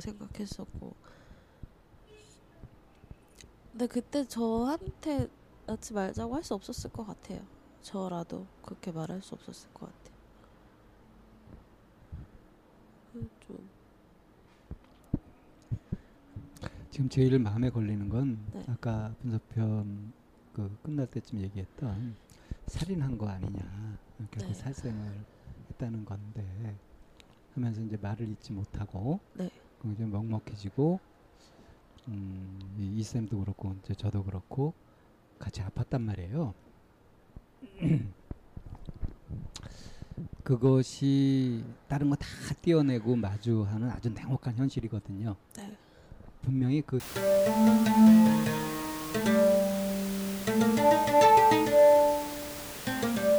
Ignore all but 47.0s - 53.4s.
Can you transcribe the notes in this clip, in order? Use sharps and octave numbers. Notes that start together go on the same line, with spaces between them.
G3
A3
A#3
A3
F3
D#3
D#3
A3
G3
A3
A#3
D4
D#4
D4
A4
G4
D#4
D4
C4
A#3
G3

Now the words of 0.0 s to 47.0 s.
생각했었고 근데 그때 저한테 낳지 말자고 할수 없었을 것 같아요. 저라도 그렇게 말할 수 없었을 것 같아요. 좀 지금 제일 마음에 걸리는 건 네. 아까 분석편 그 끝날 때쯤 얘기했던 살인한 거 아니냐 결국 네. 살생을 했다는 건데 하면서 이제 말을 잊지 못하고 네. 그럼 이제 먹먹해지고 음, 이 이쌤도 그렇고 이제 저도 그렇고 같이 아팠단 말이에요. 그것이 다른 거다 띄어내고 마주하는 아주 냉혹한 현실이거든요. 네. 분명히 그